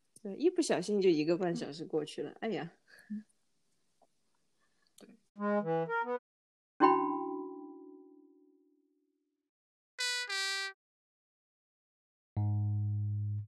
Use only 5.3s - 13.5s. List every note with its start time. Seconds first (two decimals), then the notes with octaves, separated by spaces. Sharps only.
5.38 G#3
5.62 E3
5.88 A#4
6.04 B3
6.80 C#4 D4 E4 F#4 G5 B5
9.99 B4
10.29 G4
12.37 G#2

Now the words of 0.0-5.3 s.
对，一不小心就一个半小时过去了。哎呀。对。